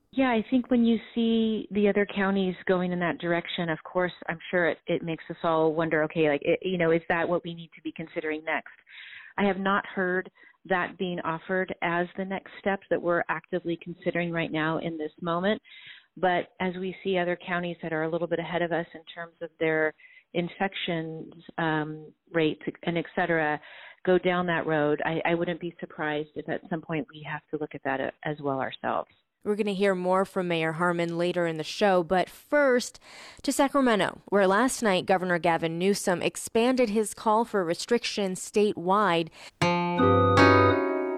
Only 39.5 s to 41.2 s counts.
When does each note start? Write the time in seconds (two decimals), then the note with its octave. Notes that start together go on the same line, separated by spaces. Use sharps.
39.62 F3
39.98 G2 C4 G4 B4 D#6
40.37 C#4 D#4 E4 F#4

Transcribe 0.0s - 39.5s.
Yeah, I think when you see the other counties going in that direction, of course, I'm sure it, it makes us all wonder, okay, like, it, you know, is that what we need to be considering next? I have not heard that being offered as the next step that we're actively considering right now in this moment. But as we see other counties that are a little bit ahead of us in terms of their infections um, rates and et cetera, go down that road, I, I wouldn't be surprised if at some point we have to look at that as well ourselves. We're going to hear more from Mayor Harmon later in the show, but first to Sacramento, where last night Governor Gavin Newsom expanded his call for restrictions statewide,